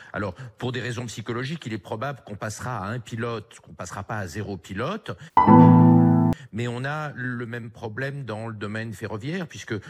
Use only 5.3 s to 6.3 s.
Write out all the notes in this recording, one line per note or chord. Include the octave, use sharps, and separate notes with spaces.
B5
A2 E3 B3 E4 A5